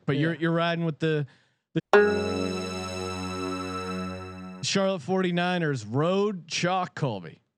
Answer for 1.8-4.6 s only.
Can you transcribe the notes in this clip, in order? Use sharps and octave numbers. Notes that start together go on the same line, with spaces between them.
F#2 G#3 E6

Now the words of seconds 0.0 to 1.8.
But you're you're riding with the the